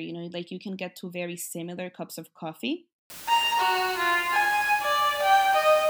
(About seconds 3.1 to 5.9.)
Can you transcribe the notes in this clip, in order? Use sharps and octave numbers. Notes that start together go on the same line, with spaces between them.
A#5
F#4
F4
G#5
D5
G5
D#5